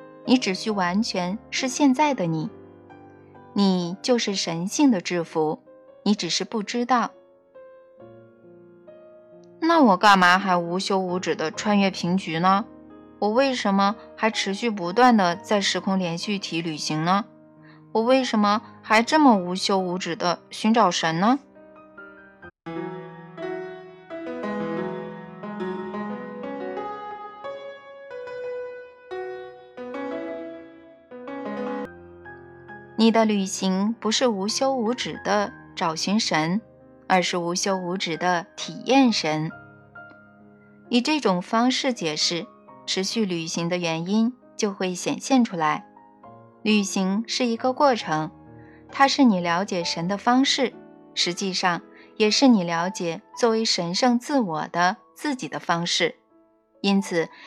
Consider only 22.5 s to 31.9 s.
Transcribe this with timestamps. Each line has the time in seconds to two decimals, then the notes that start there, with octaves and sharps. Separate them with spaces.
22.66 E3
22.76 F#3
23.37 E4
23.42 F#4
24.10 E4
24.26 B3
24.43 G#3
24.60 E3
24.77 F#3
25.43 G#3
25.60 F#3
25.76 F#3
25.94 G#3
26.10 B3
26.43 C#4
26.60 F#4
26.77 G#4
27.11 G#4
27.44 C#5
28.11 B4
28.27 B4
28.44 B4
29.11 F#4
29.77 B3
29.94 C#4
30.11 E4
30.28 E4
31.11 B3
31.27 C#4
31.45 G#3
31.57 B3
31.66 C#4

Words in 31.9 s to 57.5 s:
你的旅行不是无休无止的找寻神。而是无休无止的体验神。以这种方式解释持续旅行的原因，就会显现出来。旅行是一个过程，它是你了解神的方式，实际上也是你了解作为神圣自我的自己的方式。因此，